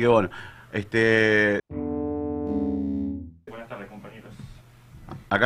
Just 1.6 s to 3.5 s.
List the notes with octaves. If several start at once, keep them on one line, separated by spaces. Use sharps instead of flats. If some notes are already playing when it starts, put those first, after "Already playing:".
E2 G2 D3 B3
C#2